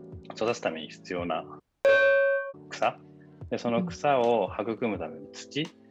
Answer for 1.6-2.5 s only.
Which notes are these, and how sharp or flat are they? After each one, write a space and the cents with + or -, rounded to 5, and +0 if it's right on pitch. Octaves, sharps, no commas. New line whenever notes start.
C#5 -5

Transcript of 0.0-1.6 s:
育つために必要な